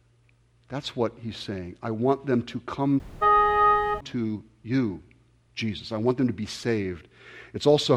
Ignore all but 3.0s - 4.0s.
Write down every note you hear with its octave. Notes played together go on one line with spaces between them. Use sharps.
G#4 D#5